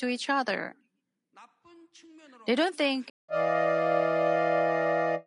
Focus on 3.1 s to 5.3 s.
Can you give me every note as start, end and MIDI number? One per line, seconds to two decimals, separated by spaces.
3.31 5.15 52
3.31 5.15 74
3.31 5.15 75
3.31 5.15 77